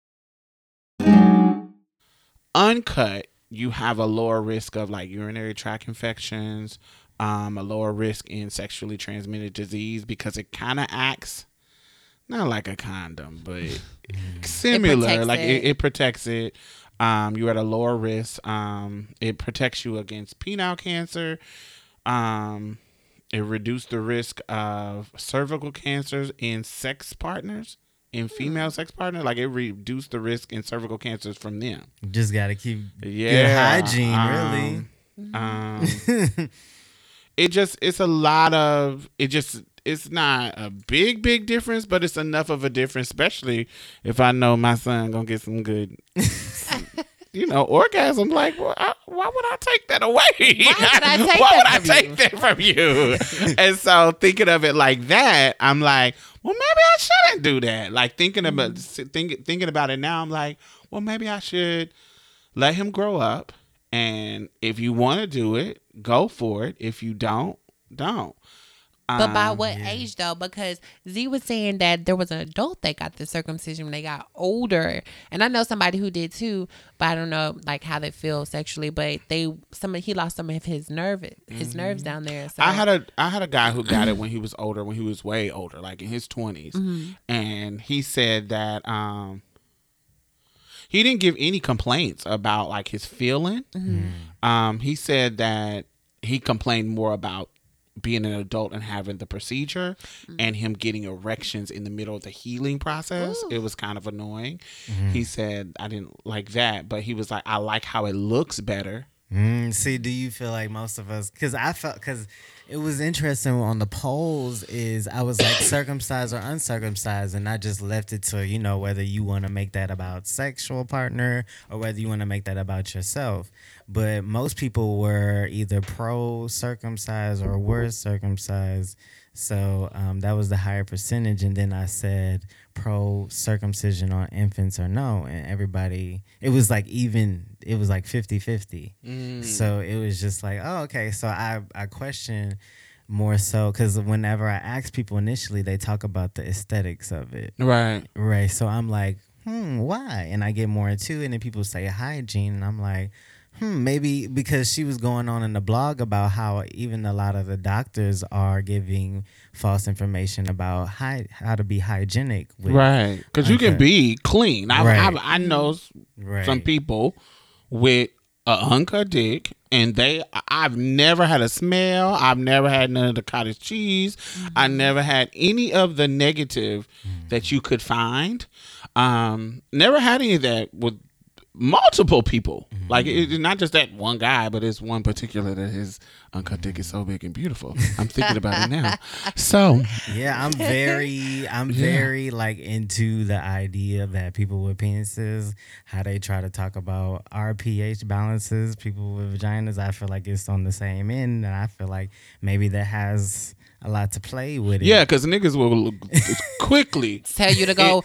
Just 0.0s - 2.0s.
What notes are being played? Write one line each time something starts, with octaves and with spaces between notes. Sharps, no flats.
F#3 G#3 B3 D4 D#4